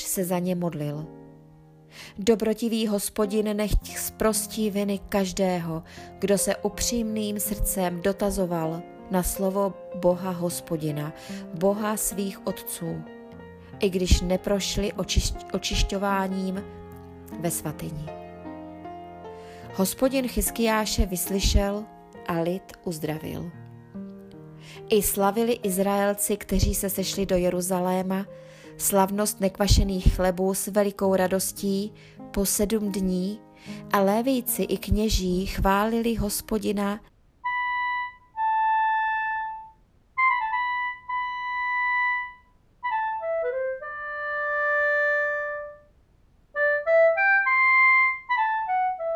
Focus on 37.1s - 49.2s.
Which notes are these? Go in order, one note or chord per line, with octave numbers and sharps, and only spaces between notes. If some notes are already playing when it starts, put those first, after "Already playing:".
B5
A5
C6
B5
A5
B5
B5
B5
A5
E5
B4
C5
D5
D5
E5
G5
C6
B5
A5
F#5
E5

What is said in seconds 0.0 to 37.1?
se za ně modlil. Dobrotivý hospodin nechť zprostí viny každého, kdo se upřímným srdcem dotazoval na slovo Boha hospodina, Boha svých otců, i když neprošli očišť, očišťováním ve svatyni. Hospodin Chyskijáše vyslyšel a lid uzdravil. I slavili Izraelci, kteří se sešli do Jeruzaléma, slavnost nekvašených chlebů s velikou radostí po sedm dní A lévíci i kněží chválili hospodina